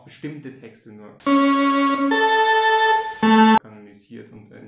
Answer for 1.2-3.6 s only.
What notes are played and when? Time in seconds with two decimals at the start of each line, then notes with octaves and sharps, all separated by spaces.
1.27 C#4
2.11 A4
3.23 A3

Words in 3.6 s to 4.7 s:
kanonisiert und in